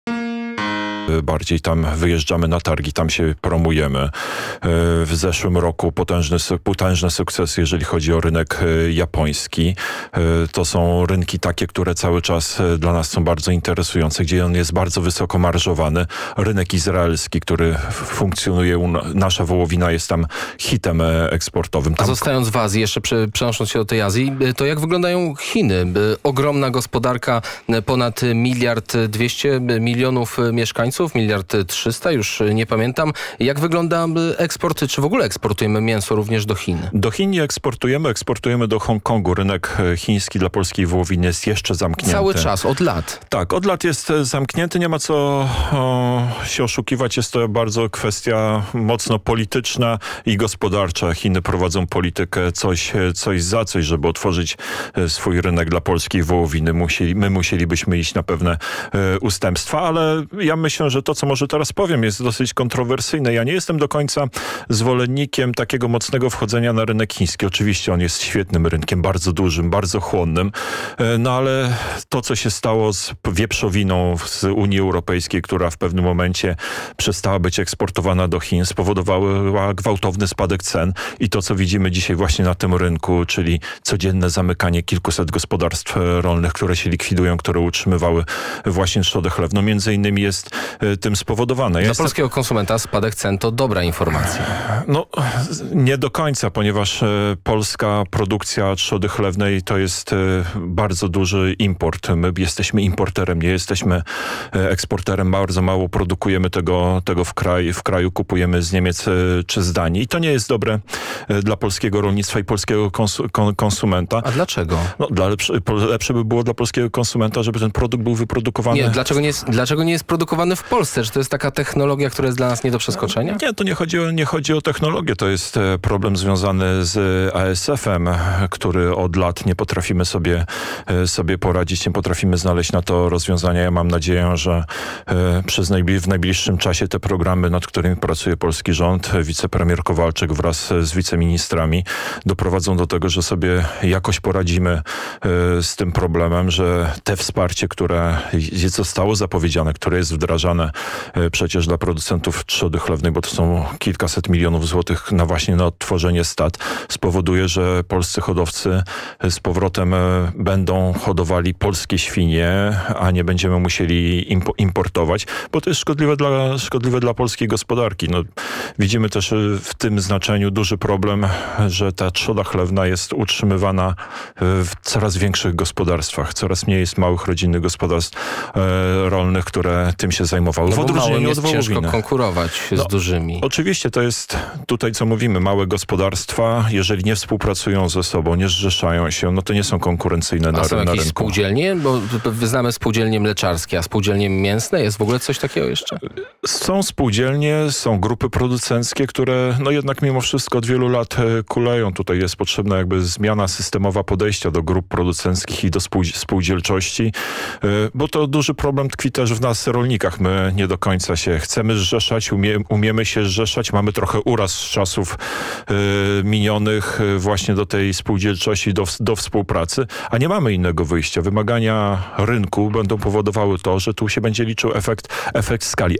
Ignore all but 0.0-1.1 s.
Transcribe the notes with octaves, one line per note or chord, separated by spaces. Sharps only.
A#3
G#2